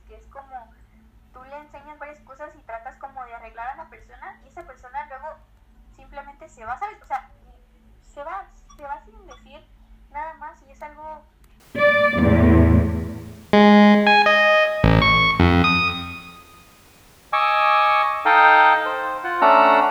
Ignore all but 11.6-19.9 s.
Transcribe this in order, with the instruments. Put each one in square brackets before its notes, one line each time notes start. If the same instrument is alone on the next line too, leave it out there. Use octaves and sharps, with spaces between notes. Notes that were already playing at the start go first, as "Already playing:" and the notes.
[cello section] D5
E2 A2
[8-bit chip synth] G#3
G#5
D#5
A1
C#6
F2
D#6
[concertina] D#5 G#5 C#6 D6 E6
D#4 A4 D#5 F5 G5
C5
F4 F#5
A3 C#4 D4 F#5 A#5 E6